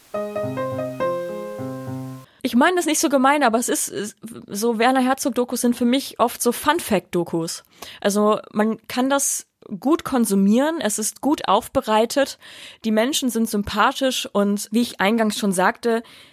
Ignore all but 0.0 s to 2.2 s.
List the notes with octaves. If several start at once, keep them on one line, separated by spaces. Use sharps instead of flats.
G#3 D#5
D#5
C3
C5
C3
D#5
F3 C5
G#3
C3
C3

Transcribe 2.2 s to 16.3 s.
Ich meine das nicht so gemein, aber es ist so Werner Herzog Dokus sind für mich oft so Fun Fact Dokus. Also man kann das gut konsumieren, es ist gut aufbereitet, die Menschen sind sympathisch und wie ich eingangs schon sagte,